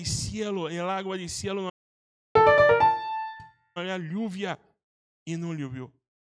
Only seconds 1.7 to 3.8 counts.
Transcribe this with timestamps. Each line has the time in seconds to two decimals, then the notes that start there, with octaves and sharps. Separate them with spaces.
2.35 A4
2.47 D5
2.58 D5
2.69 A#4
2.80 A5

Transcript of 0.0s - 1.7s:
cielo, el água de cielo não